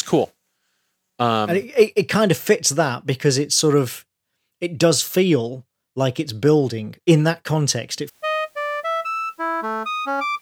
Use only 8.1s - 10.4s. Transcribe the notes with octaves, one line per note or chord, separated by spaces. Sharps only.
D#5
D5
E5
E6
E4
A3
D#6
C#4
D6